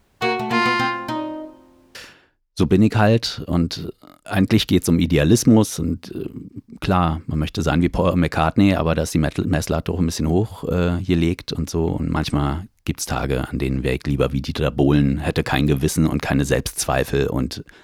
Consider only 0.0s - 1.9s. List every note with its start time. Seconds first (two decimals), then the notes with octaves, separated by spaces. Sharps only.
0.21 A#3 F#4
0.39 A3
0.50 A#3 F4
0.66 B3
0.79 C4
1.08 D#4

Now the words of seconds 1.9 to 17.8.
so bin ich halt und eigentlich geht es um Idealismus und äh, klar, man möchte sein wie Paul McCartney, aber da ist die Messlatte auch ein bisschen hoch äh, gelegt und so und manchmal gibt es Tage, an denen wäre ich lieber wie Dieter Bohlen, hätte kein Gewissen und keine Selbstzweifel und